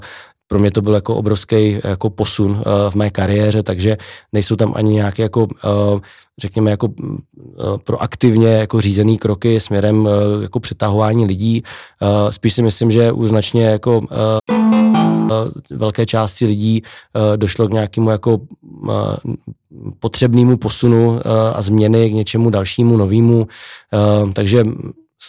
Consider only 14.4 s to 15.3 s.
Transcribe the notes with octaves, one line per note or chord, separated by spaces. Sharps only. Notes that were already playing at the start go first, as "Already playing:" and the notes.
A3 B4
C5
E3 G5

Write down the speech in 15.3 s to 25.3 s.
velké části lidí došlo k nějakému jako potřebnému posunu a změny k něčemu dalšímu, novému. Takže